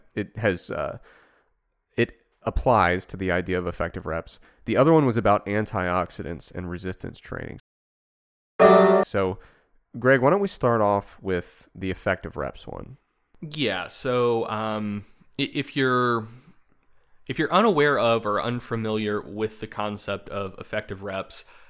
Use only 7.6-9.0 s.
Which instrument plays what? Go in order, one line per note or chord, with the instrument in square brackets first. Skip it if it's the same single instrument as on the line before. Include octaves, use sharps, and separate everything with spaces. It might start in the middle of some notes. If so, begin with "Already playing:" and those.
[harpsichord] F#3 G3 D4 [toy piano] A4 D5 E5